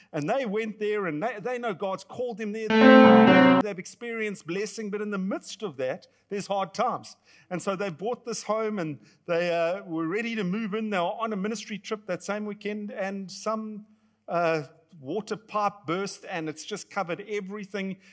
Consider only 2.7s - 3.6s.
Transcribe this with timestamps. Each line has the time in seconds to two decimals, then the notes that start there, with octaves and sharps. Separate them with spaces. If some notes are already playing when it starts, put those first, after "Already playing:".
Already playing: A3
2.81 C4
3.04 C2
3.27 F#3 C4